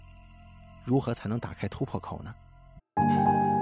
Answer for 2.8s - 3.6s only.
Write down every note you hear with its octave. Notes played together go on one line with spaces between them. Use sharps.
G2 D3 G3 A#3 G#5
G5
G#5